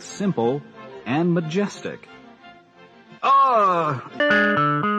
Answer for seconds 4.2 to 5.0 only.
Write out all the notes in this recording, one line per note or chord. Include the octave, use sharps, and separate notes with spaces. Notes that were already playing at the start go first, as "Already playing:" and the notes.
Already playing: D4 D5
G#3
D3
G#3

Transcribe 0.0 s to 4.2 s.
simple and majestic. Ah,